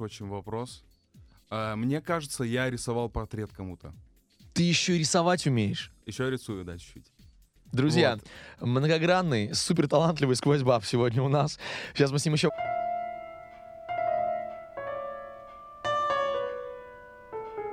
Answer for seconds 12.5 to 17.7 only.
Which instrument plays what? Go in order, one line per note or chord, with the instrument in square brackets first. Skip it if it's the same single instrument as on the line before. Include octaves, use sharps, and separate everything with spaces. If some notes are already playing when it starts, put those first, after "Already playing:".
Already playing: [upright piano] E5
F5
E5
F5
E5
D#5
E5
C#5
D5
D5
C#5
B4
A4
G#4